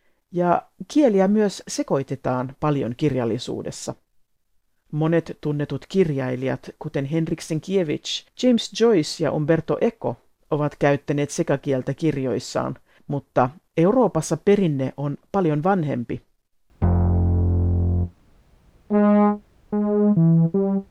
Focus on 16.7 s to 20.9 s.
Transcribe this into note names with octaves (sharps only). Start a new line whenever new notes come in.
F1 F2
G#3
G#3
E3
G3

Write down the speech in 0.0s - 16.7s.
ja kieliä myös sekoitetaan paljon kirjallisuudessa. Monet tunnetut kirjailijat, kuten Henrik Sienkiewicz, James Joyce ja Umberto Eco, ovat käyttäneet sekakieltä kirjoissaan, mutta Euroopassa perinne on paljon vanhempi.